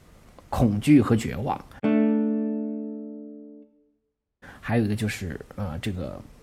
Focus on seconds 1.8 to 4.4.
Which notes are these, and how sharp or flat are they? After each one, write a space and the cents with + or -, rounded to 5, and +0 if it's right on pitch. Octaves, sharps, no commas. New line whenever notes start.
A3 +0 D4 +0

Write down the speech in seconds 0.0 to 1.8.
恐惧和绝望，